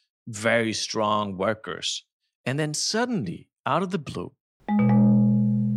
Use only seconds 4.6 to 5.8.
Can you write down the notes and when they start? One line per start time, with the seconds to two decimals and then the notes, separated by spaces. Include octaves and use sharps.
4.69 G#3
4.79 B2
4.90 G#3